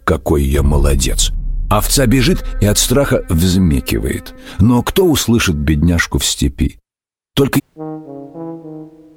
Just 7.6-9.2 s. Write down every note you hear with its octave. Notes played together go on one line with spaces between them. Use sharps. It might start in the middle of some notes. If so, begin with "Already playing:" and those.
D#3
C#3
E3
D#3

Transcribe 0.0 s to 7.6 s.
какой я молодец!» Овца бежит и от страха взмекивает. Но кто услышит бедняжку в степи? Только